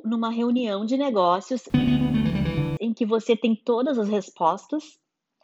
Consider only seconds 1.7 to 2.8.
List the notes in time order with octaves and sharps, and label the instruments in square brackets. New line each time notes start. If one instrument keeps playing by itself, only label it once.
[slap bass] D2 D3 B3
B3
B3
A3
E3
G3
E3
D3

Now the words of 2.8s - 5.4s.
em que você tem todas as respostas.